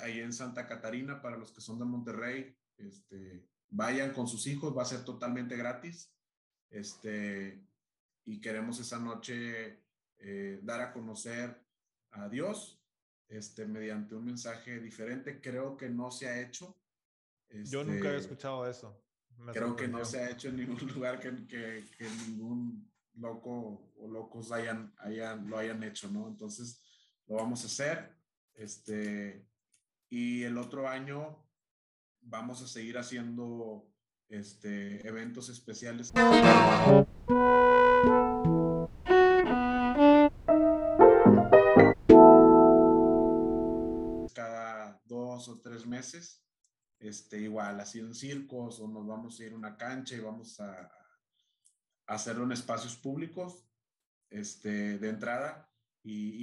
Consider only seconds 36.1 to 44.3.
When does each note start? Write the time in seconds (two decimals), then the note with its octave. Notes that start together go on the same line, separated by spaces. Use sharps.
36.16 A#3 B3
36.31 G#3 D#4
36.42 G#2 E3 F#3
36.84 C#3 G3
37.30 B3 B4
38.04 B3 A4
38.45 E3
39.07 F#4
39.47 B3
39.98 D4
40.48 D#4 E5
40.99 F4 G4 A4 A#4 C5
41.25 G#2 B2
41.37 F5
41.52 G4 B4 D#5
41.76 G#1 G4 A#4 F5 B6
42.09 B3 E4 F#4 A4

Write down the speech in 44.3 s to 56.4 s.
cada dos o tres meses. Este, igual, así en circos o nos vamos a ir a una cancha y vamos a hacerlo en espacios públicos este, de entrada. Y,